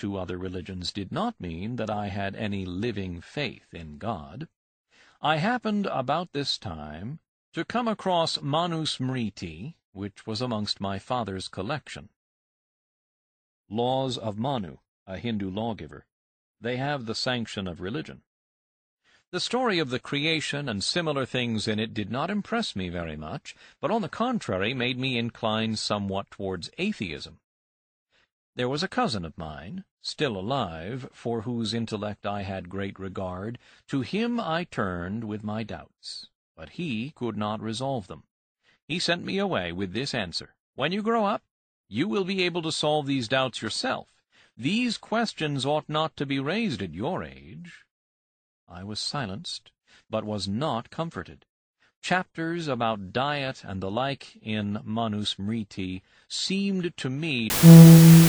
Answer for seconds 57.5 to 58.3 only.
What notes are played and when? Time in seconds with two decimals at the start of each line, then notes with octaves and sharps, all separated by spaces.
57.63 E3